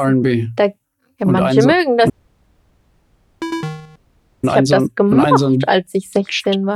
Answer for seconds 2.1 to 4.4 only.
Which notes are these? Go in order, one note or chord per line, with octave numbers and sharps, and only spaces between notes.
E4
E4
D#3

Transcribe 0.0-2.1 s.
R&B. Ja, manche so- mögen das.